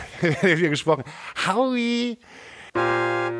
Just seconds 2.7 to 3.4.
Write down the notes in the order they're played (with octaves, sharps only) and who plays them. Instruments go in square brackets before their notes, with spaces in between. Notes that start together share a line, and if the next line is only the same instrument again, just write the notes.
[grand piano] A#2 [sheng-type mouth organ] G4 C5 F5 G#5